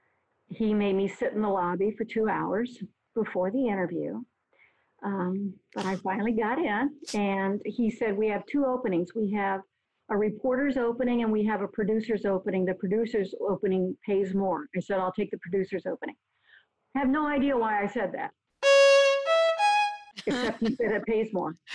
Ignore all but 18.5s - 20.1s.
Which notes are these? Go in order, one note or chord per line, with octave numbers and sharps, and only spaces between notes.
C#5
E5
G#5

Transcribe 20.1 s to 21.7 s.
except he said it pays more